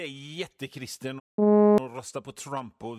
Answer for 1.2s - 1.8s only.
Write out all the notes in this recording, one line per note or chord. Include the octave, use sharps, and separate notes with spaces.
G#3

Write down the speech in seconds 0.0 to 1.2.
är jättekristen